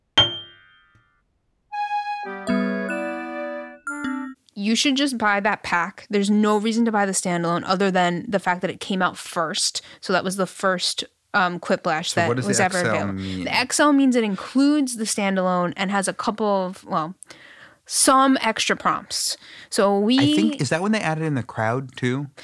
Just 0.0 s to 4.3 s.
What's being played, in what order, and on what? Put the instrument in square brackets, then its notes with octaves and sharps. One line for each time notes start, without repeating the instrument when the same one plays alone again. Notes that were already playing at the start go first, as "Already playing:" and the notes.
[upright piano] G7
[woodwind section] G#5
G3 B3 G4
[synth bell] G3 B3 E5 [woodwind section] G#4 B4 C#5
[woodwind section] B3 E4 D5 [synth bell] F#6 E7
[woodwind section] D4 [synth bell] F6
[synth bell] C4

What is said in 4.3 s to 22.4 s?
you should just buy that pack. There's no reason to buy the standalone other than the fact that it came out first. So that was the first um, Quiplash that was ever XL available. mean? The XL means it includes the standalone and has a couple of well, some extra prompts. So we I think is that when they added in the crowd too?